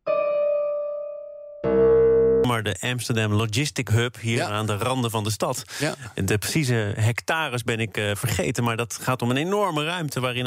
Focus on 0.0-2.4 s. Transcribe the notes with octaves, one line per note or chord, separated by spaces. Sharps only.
D5 D#5 D#6
C2